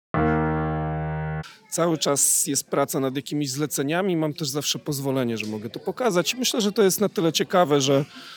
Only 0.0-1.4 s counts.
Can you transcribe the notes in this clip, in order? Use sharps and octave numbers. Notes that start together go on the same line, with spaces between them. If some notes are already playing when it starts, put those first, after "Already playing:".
D#2 D#3 A#3